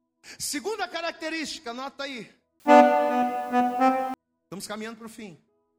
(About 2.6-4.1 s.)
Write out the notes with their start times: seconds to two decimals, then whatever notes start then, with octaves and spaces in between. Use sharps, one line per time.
2.67 B3 D4
3.09 B3
3.51 B3
3.80 C4